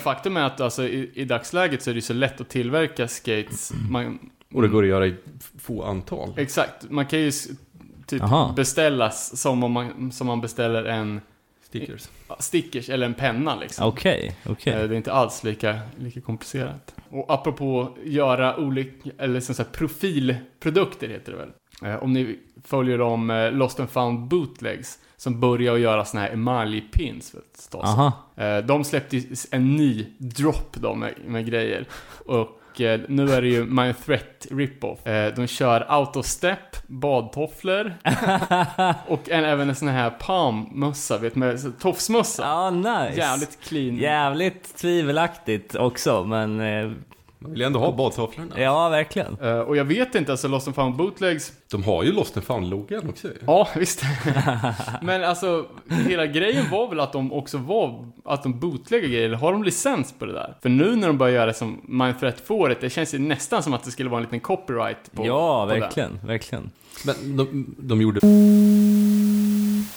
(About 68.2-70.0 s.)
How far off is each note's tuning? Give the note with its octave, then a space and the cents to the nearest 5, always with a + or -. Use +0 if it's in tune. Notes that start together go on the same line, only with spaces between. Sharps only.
G#3 +0